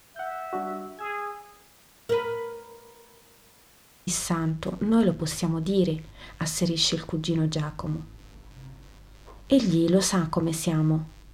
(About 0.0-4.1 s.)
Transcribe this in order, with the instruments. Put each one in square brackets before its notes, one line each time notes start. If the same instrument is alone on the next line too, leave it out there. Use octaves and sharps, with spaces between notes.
[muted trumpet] E5 [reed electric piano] F#5 G6
[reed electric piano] G3 D4 F#4
[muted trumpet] G#4 [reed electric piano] E6 G#6
[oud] A#4 B4